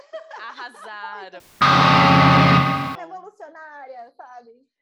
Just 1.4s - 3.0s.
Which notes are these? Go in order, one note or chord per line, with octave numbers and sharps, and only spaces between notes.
F2 C#3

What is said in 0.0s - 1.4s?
Arrasaram.